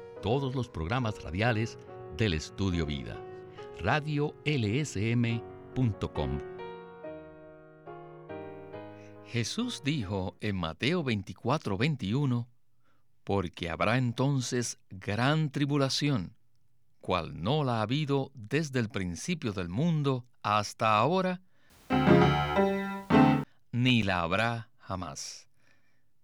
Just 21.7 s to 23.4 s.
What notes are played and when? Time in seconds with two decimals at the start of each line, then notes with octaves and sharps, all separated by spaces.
21.90 D2 C4
22.07 F2 C#3 F3
22.21 D2
22.56 G3
23.10 E2 D3 A3 C4